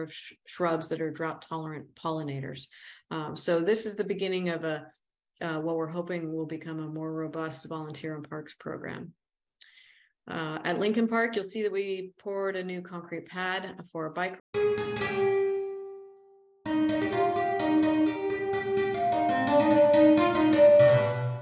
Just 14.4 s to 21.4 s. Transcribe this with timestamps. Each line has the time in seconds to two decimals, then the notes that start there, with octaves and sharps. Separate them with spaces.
14.54 G#4
14.78 G#4
14.96 G#4
15.01 G4
16.66 D#4
16.89 D#4
17.01 G4
17.12 F4
17.36 G4
17.59 D#4
17.83 D#4
18.06 G4
18.30 G4
18.53 G4
18.77 G4
18.94 F4
19.12 D#4
19.29 C4
19.47 D4
19.60 D#4
19.71 D4
19.93 D#4
20.17 F4
20.35 D#4
20.53 D4
20.79 C3
20.88 B2